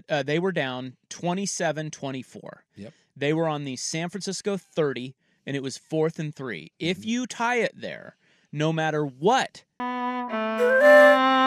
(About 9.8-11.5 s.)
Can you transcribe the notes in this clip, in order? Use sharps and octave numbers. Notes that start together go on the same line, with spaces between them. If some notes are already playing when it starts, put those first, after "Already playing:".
Already playing: B3
A3
B4
C5
C4 D5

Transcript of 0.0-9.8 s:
Uh, they were down 27-24. Yep. They were on the San Francisco thirty, and it was fourth and 3 If Mm-hmm. you tie it there, no matter what.